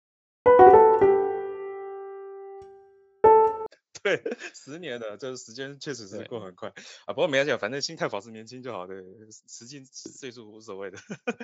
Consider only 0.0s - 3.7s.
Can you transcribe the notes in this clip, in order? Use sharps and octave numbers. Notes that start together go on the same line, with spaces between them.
B4
F#4
G4
A4
G4
A4